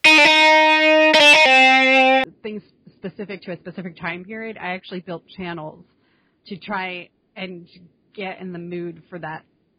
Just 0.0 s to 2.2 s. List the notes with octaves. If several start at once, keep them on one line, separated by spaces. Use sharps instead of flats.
D#4
D4
D#4
D#4
D4
D#4
C4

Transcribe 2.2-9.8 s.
things specific to a specific time period, I actually built channels to try and get in the mood for that